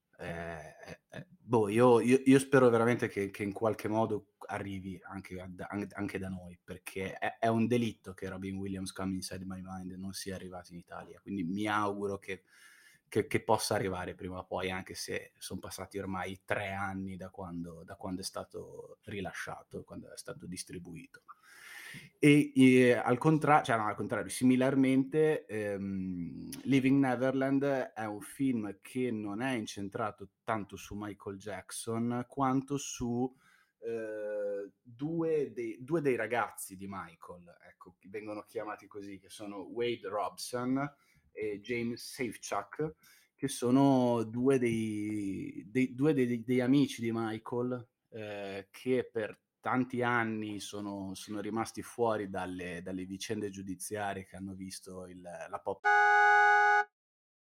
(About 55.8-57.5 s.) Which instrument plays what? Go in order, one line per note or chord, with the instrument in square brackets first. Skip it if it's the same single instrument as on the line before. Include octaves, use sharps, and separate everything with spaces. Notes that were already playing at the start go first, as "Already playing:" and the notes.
[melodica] G#4 F#5